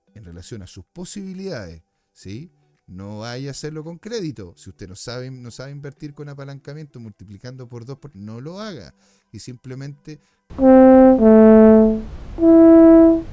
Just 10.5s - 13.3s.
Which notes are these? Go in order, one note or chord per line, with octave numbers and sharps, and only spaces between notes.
C4
A3
E4